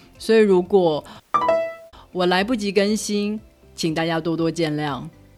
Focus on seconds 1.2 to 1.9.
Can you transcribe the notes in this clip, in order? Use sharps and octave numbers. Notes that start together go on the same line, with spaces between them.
D6
B5
E5